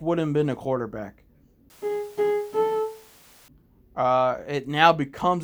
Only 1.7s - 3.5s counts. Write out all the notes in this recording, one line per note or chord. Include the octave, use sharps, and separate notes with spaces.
G#4
G#4
A4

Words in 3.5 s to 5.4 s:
Uh, it now becomes